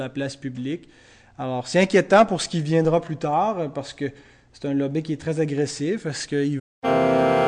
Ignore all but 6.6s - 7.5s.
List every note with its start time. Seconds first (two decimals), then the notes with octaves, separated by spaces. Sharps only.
6.84 F2 C3 E3 A#3 C4